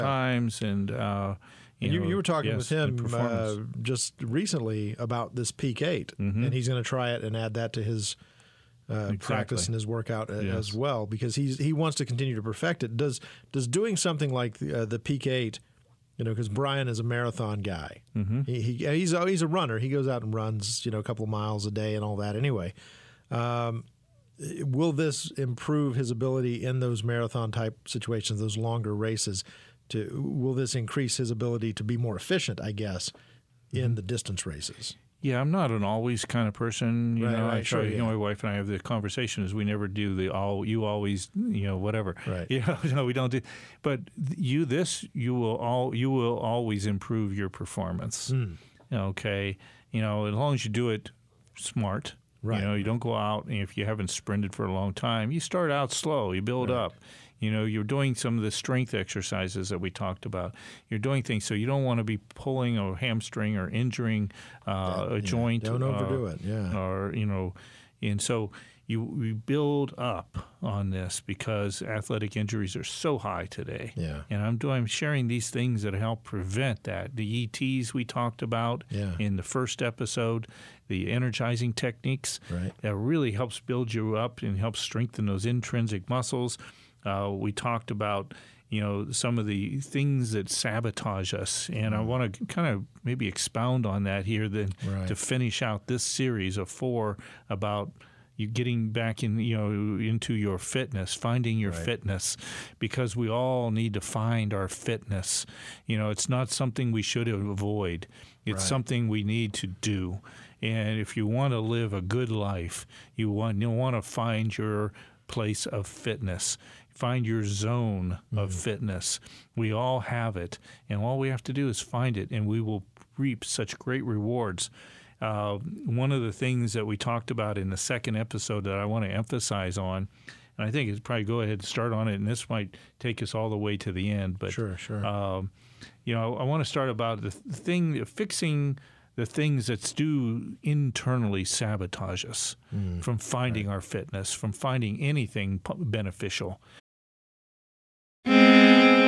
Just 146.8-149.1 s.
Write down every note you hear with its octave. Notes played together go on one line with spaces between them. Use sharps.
G#3 B3 C4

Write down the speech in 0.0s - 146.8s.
times and. Uh, you, you, know, you were talking yes, with him uh, just recently about this peak 8 Mm-hmm. and he's going to try it and add that to his uh, practice and his workout Yes. as well because he's he wants to continue to perfect it. Does does doing something like the, uh, the peak eight, you know, because Brian is a marathon guy. Mm-hmm. He, he he's a, he's a runner. He goes out and runs you know a couple of miles a day and all that. Anyway, um, will this improve his ability in those marathon type situations, those longer races? To will this increase his ability to be more efficient? I guess Mm-hmm. in the distance races. Yeah, I'm not an always kind of person. You Right, know, I right, try. sure, You know, my wife and I have the conversation is we never do the all. You always, you know, whatever. Right. You know, no, we don't do. But you, this, you will all, you will always improve your performance. Hmm. Okay, you know, as long as you do it smart. Right. You know, you don't go out and if you haven't sprinted for a long time, you start out slow. You build up. You know, you're doing some of the strength exercises that we talked about. You're doing things so you don't want to be pulling a hamstring or injuring uh, a joint. Don't uh, overdo it, yeah. Or you know, and so you we build up on this because athletic injuries are so high today. Yeah. And I'm doing I'm sharing these things that help prevent that. The ETs we talked about Yeah. in the first episode, the energizing techniques Right. that really helps build you up and helps strengthen those intrinsic muscles. Uh, we talked about you know some of the things that sabotage us, and I want to kind of maybe expound on that here then Right. to finish out this series of four about you getting back in you know into your fitness finding your fitness because we all need to find our fitness. You know it's not something we should avoid. It's Right. something we need to do. And if you want to live a good life you want you want to find your place of fitness find your zone of mm. fitness. We all have it. And all we have to do is find it and we will reap such great rewards uh, one of the things that we talked about in the second episode that I want to emphasize on, and I think it's probably go ahead and start on it, and this might take us all the way to the end. But Sure, sure. Um, you know, I want to start about the thing, fixing the things that do internally sabotage us from finding our fitness, from finding anything p- beneficial.